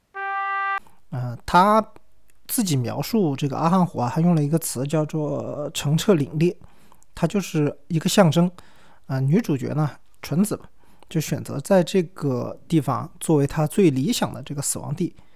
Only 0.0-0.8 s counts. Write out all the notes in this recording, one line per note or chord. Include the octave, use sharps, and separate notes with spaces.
G4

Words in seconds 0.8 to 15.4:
嗯，他自己描述这个阿寒湖啊，他用了一个词叫做“澄澈凛冽”，它就是一个象征。啊，女主角呢，纯子就选择在这个地方作为他最理想的这个死亡地。